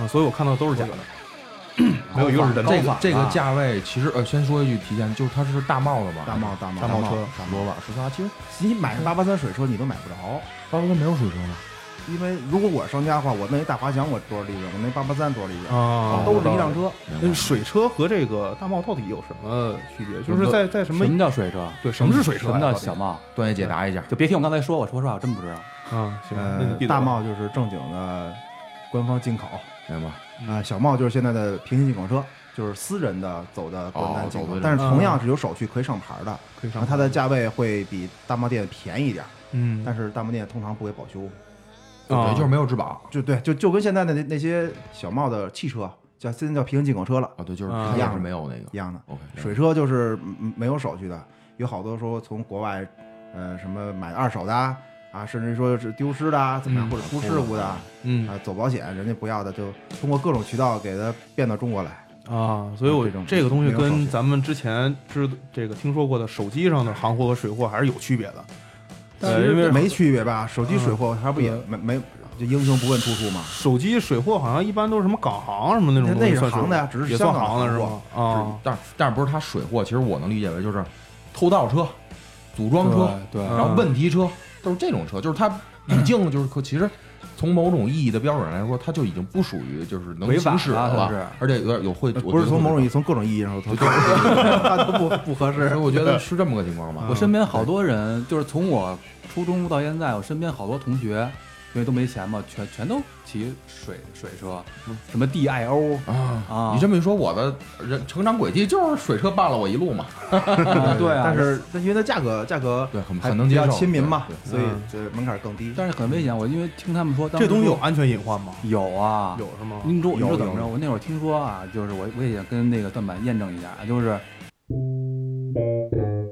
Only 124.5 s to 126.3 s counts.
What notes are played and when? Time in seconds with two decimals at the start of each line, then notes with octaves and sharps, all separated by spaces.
124.70 C3
125.55 A#2
125.92 A2
125.98 G#2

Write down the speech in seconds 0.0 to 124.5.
啊，所以我看到的都是假的，没有一个是真的。这个这个价位其实呃，先说一句提前，就是它是大帽的吧？大帽大帽帽大帽车十多吧，十仨。其实你买八八三水车你都买不着，八八三没有水车吗？因为如果我是商家的话，我那一大华翔我多少利润？我那八八三多少利润？啊，都是一辆车，那水车和这个大帽到底有什么区别？就是在在什么什么叫水车？对什么是水车什么叫小帽？段爷解答一下。就别听我刚才说，我说实话我真不知道。啊？行，那你呃闭，嘴大吧帽就是正经的官方进口，明白？啊，小帽就是现在的平行进口车，就是私人的走的国哦难进口，的但是同样是有手续可以上牌的，可以上然后它的价位会比大贸店便宜一点，嗯但是大贸店通常不给保修，啊 对，就是没有质保就对，就就跟现在的那那些小贸的汽车叫现在叫平行进口车了啊，对，就是啊它也是没有那个一样的，OK。水车就是嗯没有手续的，有好多说从国外，呃，什么买二手的啊，啊甚至说是丢失的啊，怎么样，嗯或者出事故的嗯啊，嗯走保险人家不要的，就通过各种渠道给它变到中国来。啊，所以我这个东西跟咱们之前知这个听说过的手机上的行货和水货还是有区别的。呃，因为没区别吧？手机水货它不也嗯。没没就英雄不问出处嘛？手机水货好像一般都是什么港行什么那种那那是行的呀只是也算香港行的是吧？啊，但但是不是它水货，其实我能理解为就是偷盗车、组装车，对然后问题车都是这种车，就是它已经就是可其实从某种意义的标准来说，它就已经不属于就是能行驶了是。了，而且有点有会，呃不是从某种意义，从各种意义上说，它都不不合适。我觉得是这么个情况吧。我身边好多人，就是从我初中到现在，我身边好多同学，因为都没钱嘛，全全都骑水水车，什么 DIO 啊啊你这么一说，我的 人成长轨迹就是水车伴了我一路嘛。啊，对啊，但是但因为它价格价格对很能接受亲民嘛对，所以嗯这门槛更低。但是很危险。我因为听他们说，当时这东西有安全隐患吗？有啊，有是吗？您说你有说怎么着？我那会儿听说啊，就是我我也想跟那个段板验证一下，就是